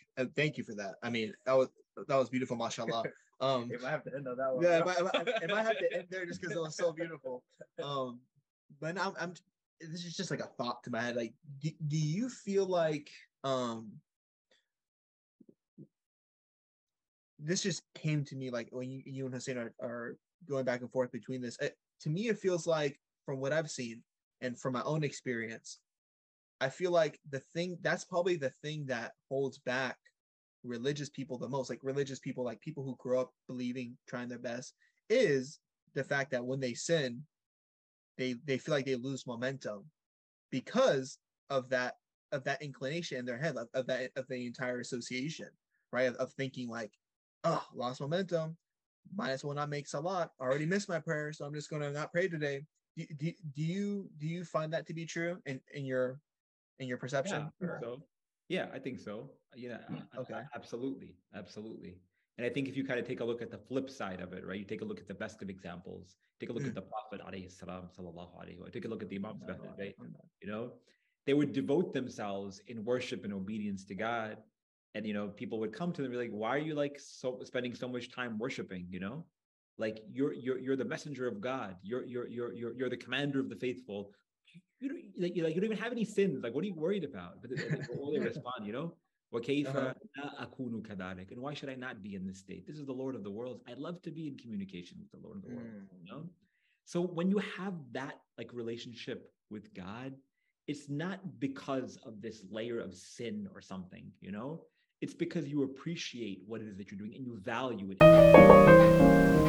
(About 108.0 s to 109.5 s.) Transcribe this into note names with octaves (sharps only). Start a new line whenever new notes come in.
E3 D#5
D5
G3 A#3 D4 C#5
C#5
E3 C5
G3 A#3 C#4
D#3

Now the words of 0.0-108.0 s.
Uh, thank you for that. I mean, that was that was beautiful, mashallah. Um, if I have to end on that one, yeah, if I, if I, if I have to end there just because it was so beautiful. Um, but now I'm, I'm. This is just like a thought to my head. Like, do, do you feel like um this just came to me like when you, you and Hussein are, are going back and forth between this. It, to me, it feels like from what I've seen and from my own experience, I feel like the thing that's probably the thing that holds back religious people the most, like religious people, like people who grow up believing, trying their best, is the fact that when they sin, they they feel like they lose momentum because of that of that inclination in their head of, of that of the entire association, right? Of, of thinking like, oh, lost momentum. Might as well not make salat. Already missed my prayer, so I'm just gonna not pray today. Do, do, do you do you find that to be true in, in your in your perception? Yeah, so. Yeah, I think so. Yeah. Mm, okay. Absolutely. Absolutely. And I think if you kind of take a look at the flip side of it, right? You take a look at the best of examples. Take a look mm. at the Prophet alayhi salam, sallallahu alayhi Take a look at the Imams right? You know, they would devote themselves in worship and obedience to God and you know people would come to them and be like why are you like so spending so much time worshiping you know like you're you're you're the messenger of god you're you're you're you're, you're the commander of the faithful you don't like, you like you don't even have any sins like what are you worried about but they, they respond you know uh-huh. and why should I not be in this state? This is the Lord of the world. I love to be in communication with the Lord of the world. Mm. You know? So when you have that like relationship with God, it's not because of this layer of sin or something, you know? it's because you appreciate what it is that you're doing and you value it.